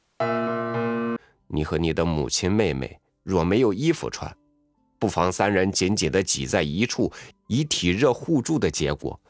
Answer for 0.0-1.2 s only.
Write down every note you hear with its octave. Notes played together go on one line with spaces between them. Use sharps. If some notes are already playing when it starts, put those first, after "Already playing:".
A#2 E5
A#2
A#2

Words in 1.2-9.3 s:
你和你的母亲妹妹若没有衣服穿，不妨三人紧紧的挤在一处，以体热互助的结果。